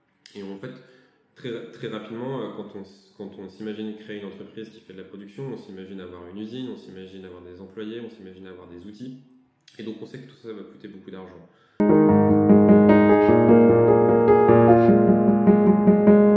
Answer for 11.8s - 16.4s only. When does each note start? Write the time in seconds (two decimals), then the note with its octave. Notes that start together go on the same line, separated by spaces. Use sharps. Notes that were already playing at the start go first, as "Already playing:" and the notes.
Already playing: G#3 D#4
11.89 D#3
12.09 G#2
12.29 G#2
12.49 G#3
12.69 G#3
12.89 D#4
13.09 G#4
13.28 A#2
13.48 A#3
13.69 A#2
13.88 G#4
14.09 A#3
14.28 G#4
14.48 A#2
14.68 F4
14.88 G#3
15.08 G#3
15.28 G#3
15.47 G#3
15.67 G#3
15.87 G#3
16.07 G#3